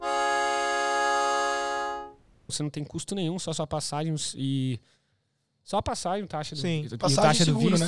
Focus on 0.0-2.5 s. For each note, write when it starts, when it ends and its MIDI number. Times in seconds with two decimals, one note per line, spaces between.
0.02 2.12 61
0.02 2.12 65
0.02 2.12 68